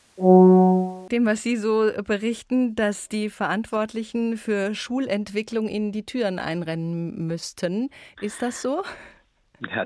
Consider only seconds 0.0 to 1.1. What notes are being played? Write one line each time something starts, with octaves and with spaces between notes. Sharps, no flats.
F#3